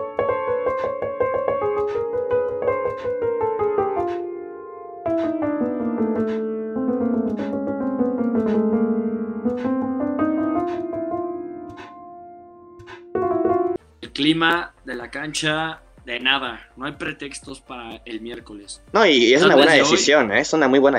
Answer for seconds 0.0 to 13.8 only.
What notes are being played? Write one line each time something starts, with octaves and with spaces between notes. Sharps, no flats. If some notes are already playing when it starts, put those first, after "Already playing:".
Already playing: A4 C#5
C#5
C5
B4
C5
C#5
C#5
C5
C#5
C#5
G#4
G#4
A#4
B4
B4
B4
C#5
C5
C5
B4
A#4
A4
G#4
G4
F4
E4
D#4
D4
B3
A#3
A3
A3
C4
B3
A#3
A3
G#3
C#4
C#4
C#4
C4
B3
A#3
A3
G#3
A3
A#3
B3
C4
C4
D4
D#4
E4
F4
E4
E4
F4
F#4
F4
E4
F#4
F4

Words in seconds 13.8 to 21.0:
del clima, de la cancha, de nada. No hay pretextos para el miércoles. No, y es Tal una buena vez de hoy- decisión, ¿eh? es una muy buena